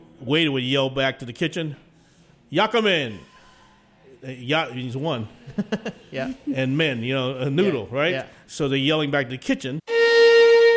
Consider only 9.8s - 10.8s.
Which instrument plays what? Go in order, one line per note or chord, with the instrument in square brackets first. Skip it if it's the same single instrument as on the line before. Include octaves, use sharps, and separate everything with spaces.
[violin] A#4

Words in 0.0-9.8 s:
waiter would yell back to the kitchen, "Yakamen." Uh, Ya means one Yeah. and men, you know, a noodle, Yeah, right? yeah. So they're yelling back to the kitchen.